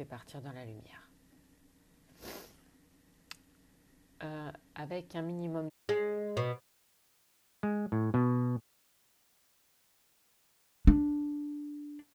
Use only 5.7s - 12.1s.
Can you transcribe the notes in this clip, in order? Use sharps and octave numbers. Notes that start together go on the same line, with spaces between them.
G#3
B2
G#3
A2
B2
D4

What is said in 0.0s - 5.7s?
partir dans la lumière. Euh, avec un minimum